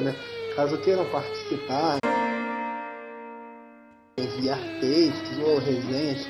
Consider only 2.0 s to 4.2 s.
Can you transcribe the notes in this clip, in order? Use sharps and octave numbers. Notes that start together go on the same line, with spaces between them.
A#3 C4 D4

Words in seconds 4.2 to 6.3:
enviar textos ou resenhas,